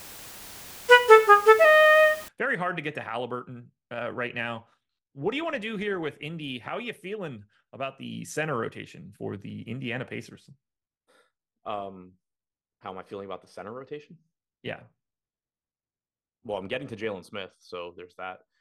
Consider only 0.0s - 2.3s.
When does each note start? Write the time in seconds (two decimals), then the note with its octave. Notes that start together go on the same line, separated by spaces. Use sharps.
0.89 B4
1.09 A4
1.27 G#4
1.46 A4
1.59 E5
1.65 D#5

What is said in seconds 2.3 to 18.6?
Very hard to get to Halliburton uh, right now. What do you want to do here with Indy? How are you feeling about the center rotation for the Indiana Pacers? Um, how am I feeling about the center rotation? Yeah. Well, I'm getting to Jalen Smith, so there's that.